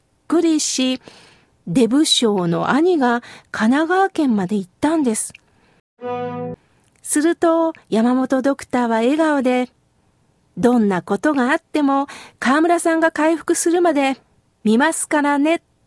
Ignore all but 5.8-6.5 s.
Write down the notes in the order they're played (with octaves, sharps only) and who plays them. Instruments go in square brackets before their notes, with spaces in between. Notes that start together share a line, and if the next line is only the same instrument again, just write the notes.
[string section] A2 E3 G3 B3 B4